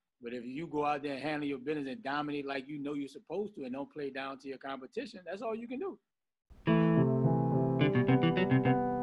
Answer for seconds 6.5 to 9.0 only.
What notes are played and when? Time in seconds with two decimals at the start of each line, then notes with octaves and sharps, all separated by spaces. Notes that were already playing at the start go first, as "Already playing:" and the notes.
6.67 E3 A3
6.96 C3
7.24 E3
7.52 C3
7.80 D3 G3
7.95 B2
8.08 C3 B3
8.23 E3
8.37 F#3 G3
8.51 C3
8.65 C3 B3